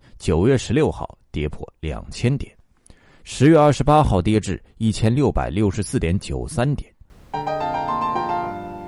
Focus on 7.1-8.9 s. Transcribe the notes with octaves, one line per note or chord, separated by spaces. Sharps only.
D3 G5 A#5
D#5 G5
F2 F5 A5
G5 A#5
A#3 A5 C6
A5 C6
F3 G5 A#5
F5 A5
G2